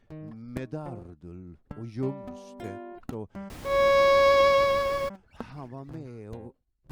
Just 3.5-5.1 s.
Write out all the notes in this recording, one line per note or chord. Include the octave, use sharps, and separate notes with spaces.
C#5